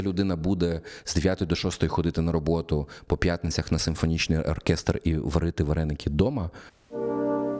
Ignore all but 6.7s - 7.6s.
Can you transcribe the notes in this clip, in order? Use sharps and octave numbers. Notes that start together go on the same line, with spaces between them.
C2 A#3 D4